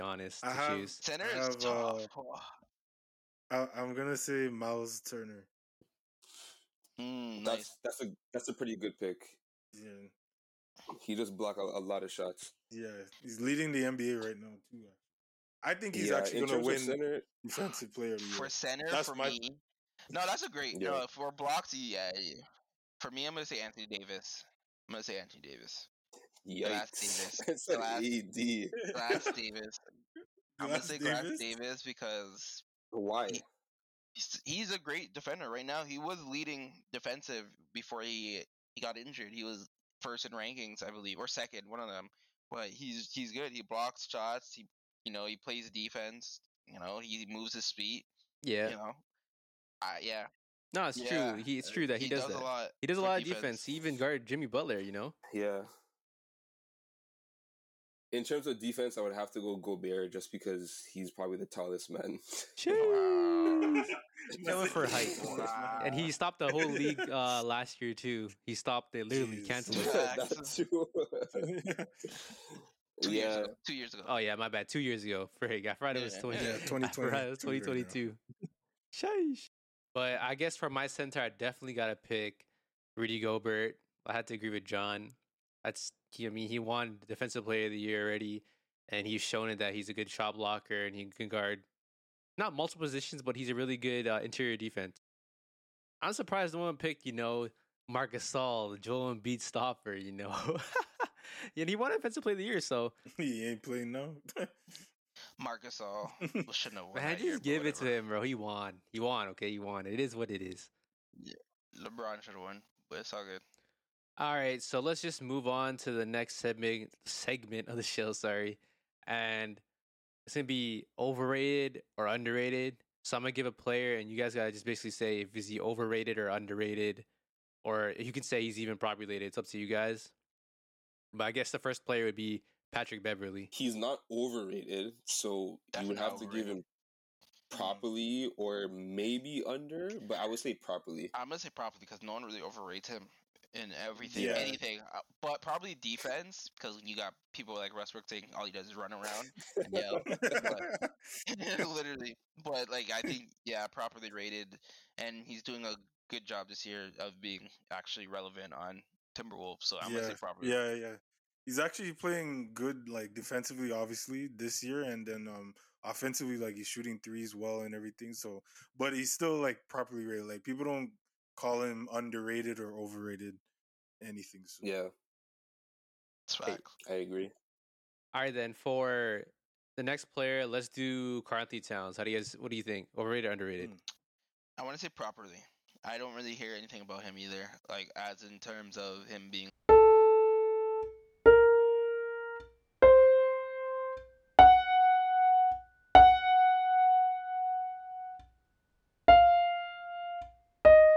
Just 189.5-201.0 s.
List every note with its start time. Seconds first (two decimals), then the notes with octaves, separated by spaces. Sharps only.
189.69 A4
191.26 A#4
192.82 C5
194.39 F#5
195.95 F#5
199.08 F5
200.65 D#5